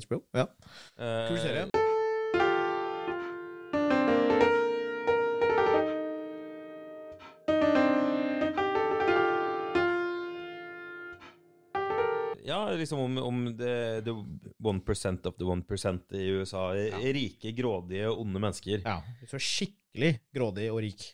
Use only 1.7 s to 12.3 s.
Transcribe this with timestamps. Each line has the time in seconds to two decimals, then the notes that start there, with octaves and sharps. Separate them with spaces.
1.74 A4
2.34 F4
2.40 G4
3.07 F4
3.73 D4
3.90 C4
4.08 A#3
4.30 A4
4.41 A#4
5.07 A#4
5.41 A#4
5.50 A4
5.58 G4
5.66 A4
5.74 D#4
7.48 D#4
7.61 D4
7.75 C4
8.41 D#4
8.57 G4
8.75 A4
8.91 A4
9.00 G4
9.08 F4
9.16 G4
9.75 F4
11.75 G4
11.90 A4
11.98 A#4